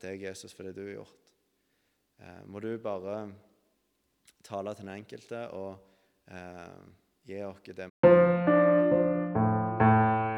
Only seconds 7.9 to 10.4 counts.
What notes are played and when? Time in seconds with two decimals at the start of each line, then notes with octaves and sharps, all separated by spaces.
8.03 F3
8.47 D4
8.91 F3
9.35 A2
9.80 A2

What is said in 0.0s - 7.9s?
deg, Jesus, for det du har gjort. Eh, må du bare tale til den enkelte og eh, gi oss det